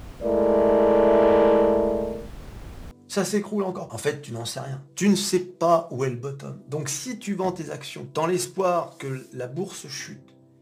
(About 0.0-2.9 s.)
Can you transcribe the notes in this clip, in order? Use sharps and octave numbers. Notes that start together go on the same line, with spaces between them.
G#3 A3 E4 A#4 D5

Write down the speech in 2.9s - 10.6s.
ça s'écroule encore. En fait, tu n'en sais rien. Tu ne sais pas où est le bottom. Donc si tu vends tes actions dans l'espoir que la bourse chute,